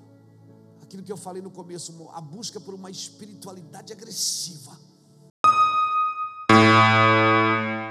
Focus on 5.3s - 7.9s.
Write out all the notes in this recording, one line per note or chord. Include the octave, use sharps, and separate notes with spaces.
D#6
A2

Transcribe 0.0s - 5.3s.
aquilo que eu falei no começo, a busca por uma espiritualidade agressiva,